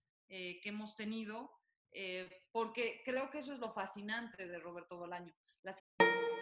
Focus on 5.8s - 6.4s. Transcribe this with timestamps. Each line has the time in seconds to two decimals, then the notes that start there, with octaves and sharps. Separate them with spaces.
6.00 A#4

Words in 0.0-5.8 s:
eh, que hemos tenido, eh, porque creo que eso es lo fascinante de Roberto Bolaño, las